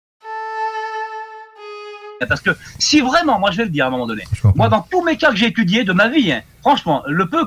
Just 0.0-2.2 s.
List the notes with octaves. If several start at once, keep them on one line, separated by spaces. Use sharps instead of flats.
A4
G#4